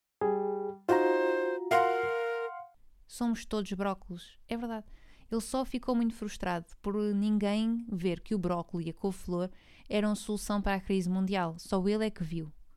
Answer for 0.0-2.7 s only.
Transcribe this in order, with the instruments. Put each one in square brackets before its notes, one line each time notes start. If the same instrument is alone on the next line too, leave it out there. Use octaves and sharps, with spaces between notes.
[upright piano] G3 [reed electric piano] G#4
[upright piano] D#4 [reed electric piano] F4 F#4 A#5 [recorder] C5
[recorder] A#4 [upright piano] F5 F#5 C6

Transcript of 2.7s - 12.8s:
Somos todos brócolos. É verdade. Ele só ficou muito frustrado por ninguém ver que o brócolis e a couve-flor eram solução para a crise mundial. Só ele é que viu.